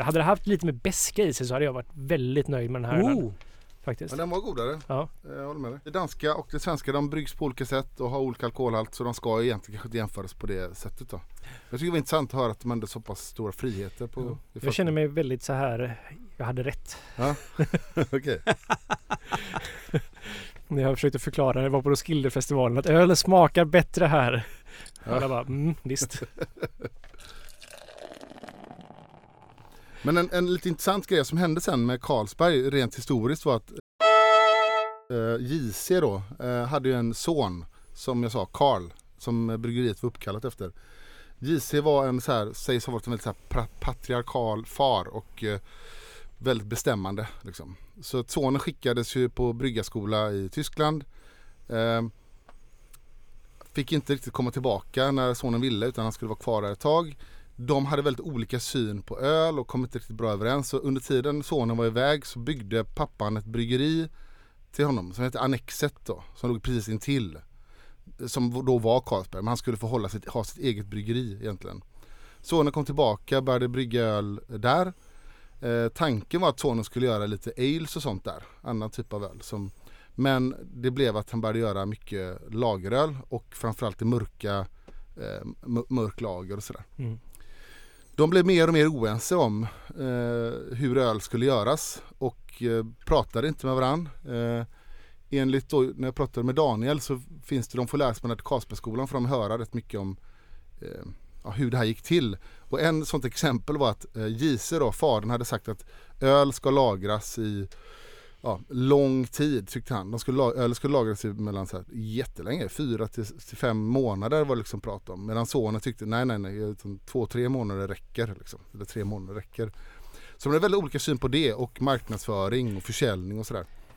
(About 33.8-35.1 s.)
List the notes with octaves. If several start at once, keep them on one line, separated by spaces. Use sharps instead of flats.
A4 E5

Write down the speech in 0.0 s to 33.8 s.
Hade det haft lite mer beska i sig så hade jag varit väldigt nöjd med den här ölen. Oh, Faktiskt. Men den var godare. Ja. Eh, Jag håller med dig. Det danska och det svenska de bryggs på olika sätt och har olika alkoholhalt så de ska egentligen kanske inte jämföras på det sättet då. Jag tycker det var intressant att höra att de hade så pass stora friheter på i Jag känner mig väldigt så här. Jag hade rätt. Ja, okej. När jag försökte förklara jag var på Roskildefestivalen att ölen smakar bättre här. Ja. Alla bara, mm, visst. Men en, en lite intressant grej som hände sen med Carlsberg rent historiskt var att